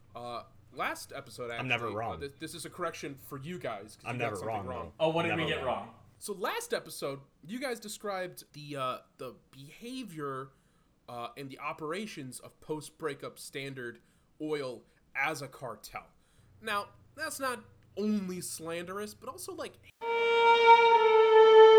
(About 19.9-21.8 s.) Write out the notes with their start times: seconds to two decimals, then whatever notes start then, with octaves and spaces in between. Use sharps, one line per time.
20.06 A#4
20.96 A4